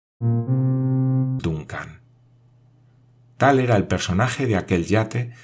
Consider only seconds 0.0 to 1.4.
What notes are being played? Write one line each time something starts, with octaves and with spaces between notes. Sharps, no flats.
A#2
C3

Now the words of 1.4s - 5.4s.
Duncan. Tal era el personaje de aquel yate,